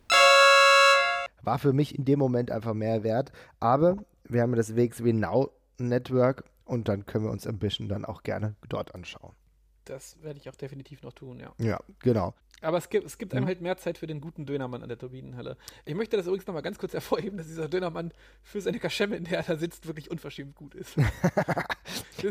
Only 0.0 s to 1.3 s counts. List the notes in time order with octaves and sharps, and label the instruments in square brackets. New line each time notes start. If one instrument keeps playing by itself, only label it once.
[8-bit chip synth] C#5 F5 E6